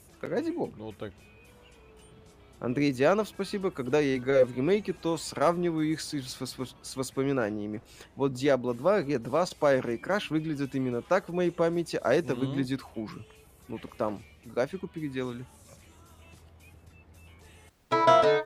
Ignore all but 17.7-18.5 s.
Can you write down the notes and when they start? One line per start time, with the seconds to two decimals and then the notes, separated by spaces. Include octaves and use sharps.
17.91 D3 E4
18.07 F3 A#3 E4
18.22 D3 D#4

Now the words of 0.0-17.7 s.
Да ради бога. Ну, так Андрей Дианов, спасибо. Когда я играю в ремейки, то сравниваю их с, с, с воспоминаниями. Вот Diablo 2, Red 2, Spyro и Crash выглядят именно так в моей памяти, а это mm-hmm. выглядит хуже. Ну так там графику переделали.